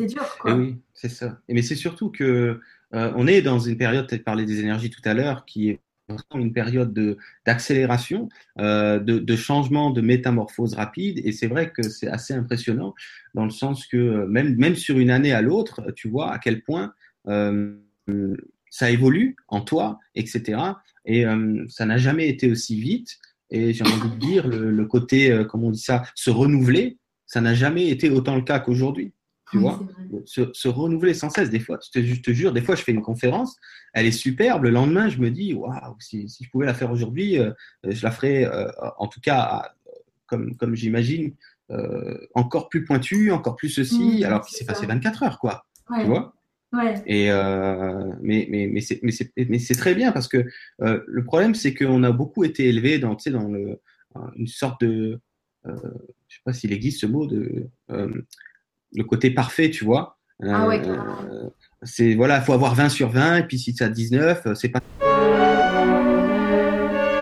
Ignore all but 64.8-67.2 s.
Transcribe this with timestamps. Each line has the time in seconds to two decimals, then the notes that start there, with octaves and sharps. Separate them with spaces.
65.01 D3 G#3 C#4 C#5
65.33 F#5
65.64 F#3 B3 D4
65.97 D5
66.28 G#3 D4
66.91 D4 C#5